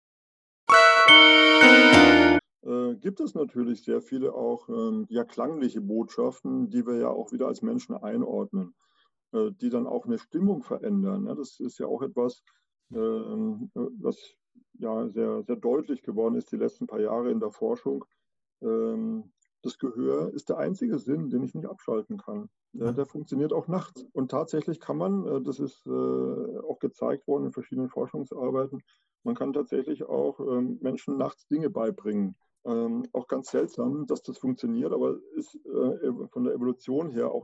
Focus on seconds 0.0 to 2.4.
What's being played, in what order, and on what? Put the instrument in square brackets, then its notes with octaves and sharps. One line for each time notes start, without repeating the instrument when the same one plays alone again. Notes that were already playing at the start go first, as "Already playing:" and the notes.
[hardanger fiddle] A#4 E5 [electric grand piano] C#6 E6 F#6
[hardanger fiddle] D#4 A#4 [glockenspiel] C#7 G7
[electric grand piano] B3 C4 F#6 [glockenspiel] C#7
[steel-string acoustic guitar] E2 D4 F4